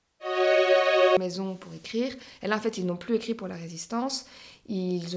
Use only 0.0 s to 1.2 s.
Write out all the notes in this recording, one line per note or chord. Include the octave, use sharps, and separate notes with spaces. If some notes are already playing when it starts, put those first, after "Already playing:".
F#4 C#5 D#5